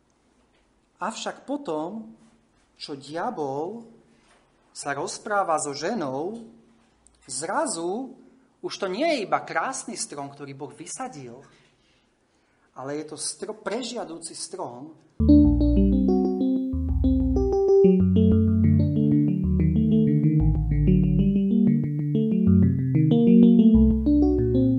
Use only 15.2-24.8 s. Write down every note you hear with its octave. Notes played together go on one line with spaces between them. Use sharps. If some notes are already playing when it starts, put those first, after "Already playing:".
Already playing: D#2 A3
D4
A#1
D4
G3
C4
F#4
F#4
C4
C4
D#2
A#1
C4
A#1
G4
G4
G4
F#3
F#2
A3
F#2
F#2
D3
D4
A3
D3
F#3
D#2
D#3
A3
A3
D3
D#3
A1
A1
D3
F#3
F#3
G3
G3
A#3
D3
D3
D3
A3
F#3
F#2
C3
C3
D#3
A#3
F#3
A#3
A3
C2
C2
D4
F#4
A#2
C4